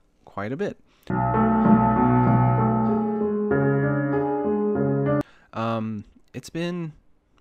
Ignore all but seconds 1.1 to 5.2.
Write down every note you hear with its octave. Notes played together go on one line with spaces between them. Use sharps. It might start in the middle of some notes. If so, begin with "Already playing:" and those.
Already playing: B1
A3
B1
B2
B1
A3
G#4
G#3
C#3
D4
G#4
G#3
C#3
D4